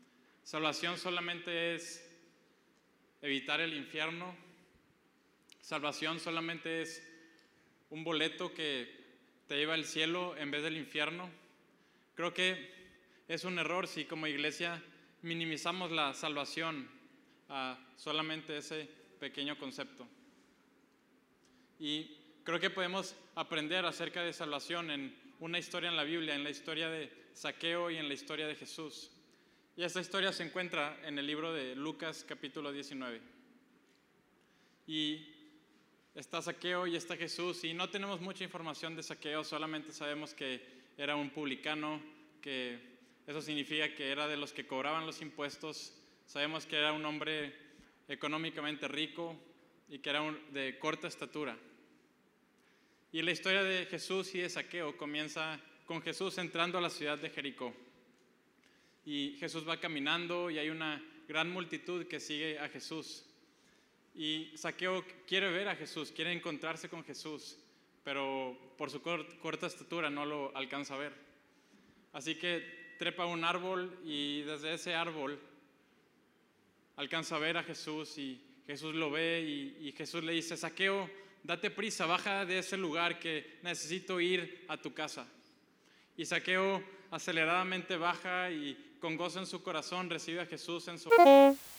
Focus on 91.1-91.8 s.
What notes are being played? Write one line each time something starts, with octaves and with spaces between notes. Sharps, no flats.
A#4
F4
C#4